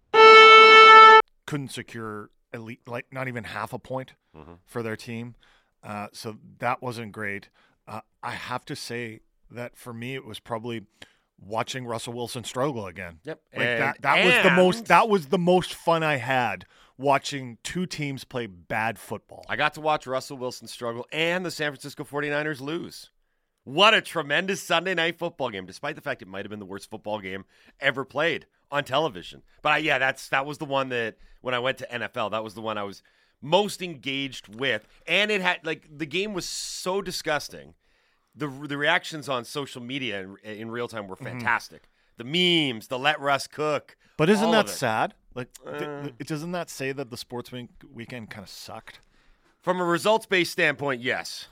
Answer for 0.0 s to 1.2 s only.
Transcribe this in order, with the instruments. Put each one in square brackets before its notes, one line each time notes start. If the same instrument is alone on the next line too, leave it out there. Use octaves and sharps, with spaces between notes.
[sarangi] A4